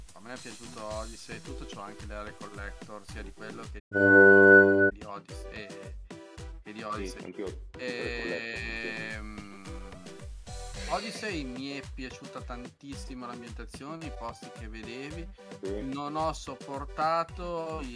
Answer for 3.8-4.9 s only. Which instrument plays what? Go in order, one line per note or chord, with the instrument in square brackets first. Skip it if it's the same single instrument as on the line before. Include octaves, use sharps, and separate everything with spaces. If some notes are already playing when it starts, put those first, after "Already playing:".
[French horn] G2 [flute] F#6